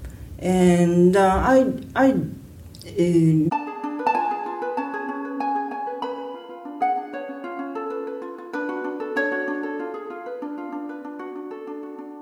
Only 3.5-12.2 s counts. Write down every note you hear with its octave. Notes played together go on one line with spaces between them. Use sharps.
D4 A5
G#4
D4
B4
A5
F4 G#5
G#4
F4
B4
C#4 A5
G#4
C#4
B4
C#4 G#5
G#4
C#4 G#5
B4
B4 B5
B4
F4
F4
D4
G#4 F#5
D4
B4 C#5
C#4
F4
C#4
A4
B4
B4
F4
F4
D4 B4
F#4
D4
A4
D4 C#5
F#4
D4
A4
F4
G#4
F4
B4
D4
F4
D4
B4
D4
F#4
D4
A4
D4
F#4
D4